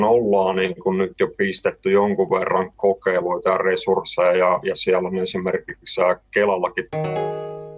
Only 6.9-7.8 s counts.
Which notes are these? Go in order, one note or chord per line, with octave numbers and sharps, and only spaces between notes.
D#3
F#3
G#4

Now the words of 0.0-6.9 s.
ollaan niin kuin nyt jo pistetty jonkun verran kokeiluita ja resursseja ja, ja siellä on esimerkiksi Kelallakin